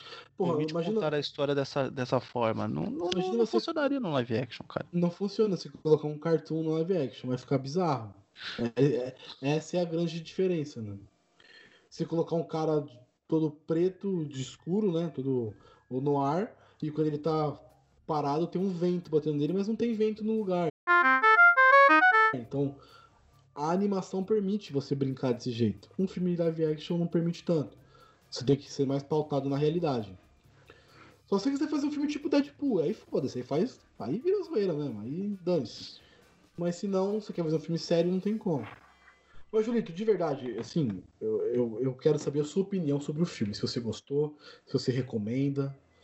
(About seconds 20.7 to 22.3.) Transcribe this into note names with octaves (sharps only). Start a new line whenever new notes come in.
F4
C4
A4
F5
C5
C#5
D#4
F#5
A4